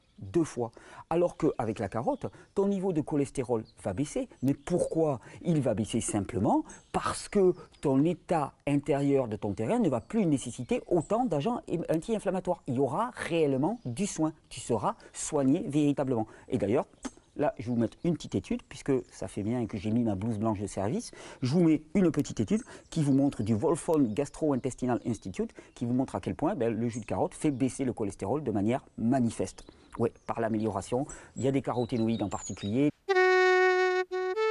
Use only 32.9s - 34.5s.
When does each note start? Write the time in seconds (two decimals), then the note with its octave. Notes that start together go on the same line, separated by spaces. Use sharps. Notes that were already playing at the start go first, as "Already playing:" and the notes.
33.08 G4
33.14 F#4
34.11 F#4
34.35 A4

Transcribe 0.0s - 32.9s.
deux fois. Alors qu'avec la carotte, ton niveau de cholestérol va baisser. Mais pourquoi Il va baisser simplement? Parce que ton état intérieur de ton terrain ne va plus nécessiter autant d'agents anti-inflammatoires. Il y aura réellement du soin. Tu seras soigné véritablement. Et d'ailleurs, Là, je vais vous mettre une petite étude, puisque ça fait bien que j'ai mis ma blouse blanche de service. Je vous mets une petite étude qui vous montre du Wolfson Gastro-Intestinal Institute, qui vous montre à quel point ben, le jus de carotte fait baisser le cholestérol de manière manifeste. Oui, par l'amélioration. Il y a des caroténoïdes en particulier,